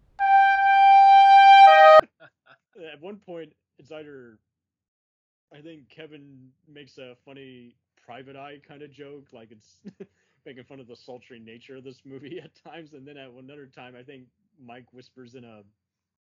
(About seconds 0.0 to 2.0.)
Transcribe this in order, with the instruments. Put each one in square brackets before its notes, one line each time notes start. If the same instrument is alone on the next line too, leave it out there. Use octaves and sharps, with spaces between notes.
[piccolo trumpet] G5
G5
D#5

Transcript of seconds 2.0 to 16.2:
At one point, it's either I think Kevin makes a funny private eye kind of joke, like it's making fun of the sultry nature of this movie at times, and then at another time, I think Mike whispers in a